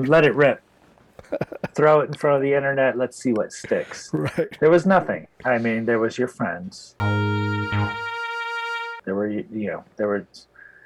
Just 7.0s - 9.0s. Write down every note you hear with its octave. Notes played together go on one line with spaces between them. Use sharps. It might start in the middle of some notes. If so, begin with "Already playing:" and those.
Already playing: G#2 A#4
G#2